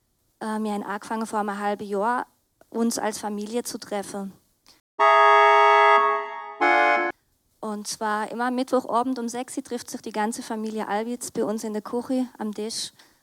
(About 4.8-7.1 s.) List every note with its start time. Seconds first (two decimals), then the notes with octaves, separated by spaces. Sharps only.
5.00 G#4 E5 A5 A#5 C#6
6.61 D4 F4 A4 F#5 G#5 C6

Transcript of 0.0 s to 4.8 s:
Äh, wir haben angefangen vor einem halben Jahr, uns als Familie zu treffen.